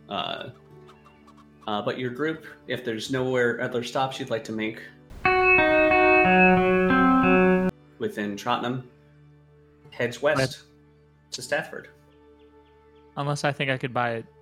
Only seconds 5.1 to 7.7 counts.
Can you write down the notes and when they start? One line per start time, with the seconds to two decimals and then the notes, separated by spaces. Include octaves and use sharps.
5.25 F#4
5.58 D#4
5.91 F#4
6.25 F#3
6.57 F#3
6.90 C4
7.23 F#3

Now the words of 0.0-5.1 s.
Uh, uh, but your group, if there's nowhere other stops you'd like to make